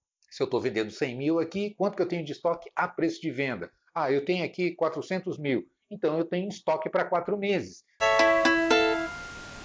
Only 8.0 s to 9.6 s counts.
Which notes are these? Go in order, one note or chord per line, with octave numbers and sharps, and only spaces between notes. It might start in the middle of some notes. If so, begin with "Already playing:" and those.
Already playing: A4 C#5 E5
E4
E4
A4 F5